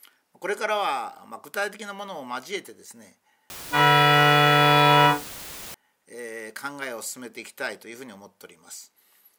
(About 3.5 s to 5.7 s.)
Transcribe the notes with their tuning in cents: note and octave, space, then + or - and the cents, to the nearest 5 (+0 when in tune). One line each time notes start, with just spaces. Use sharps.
D3 +0 B4 -30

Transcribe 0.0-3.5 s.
これからは、ま、具体的なものを交えてですね、